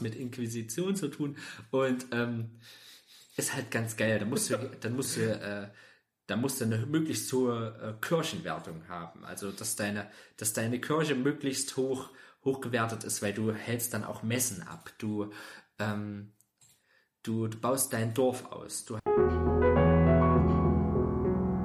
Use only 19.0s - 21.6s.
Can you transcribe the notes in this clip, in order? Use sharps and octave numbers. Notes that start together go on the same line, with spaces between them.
G#4
E1 F#4
E1 G#4
B4
E2 C#5
B2 E5
C#6
C#2
C#2
B2
F#3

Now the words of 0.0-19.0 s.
mit Inquisition zu tun und ähm, ist halt ganz geil. Da musst du, dann musst du, äh, da musst du eine möglichst hohe äh, Kirchenwertung haben. Also dass deine, dass deine Kirche möglichst hoch hoch gewertet ist, weil du hältst dann auch Messen ab. Du ähm, Du, du baust dein Dorf aus. Du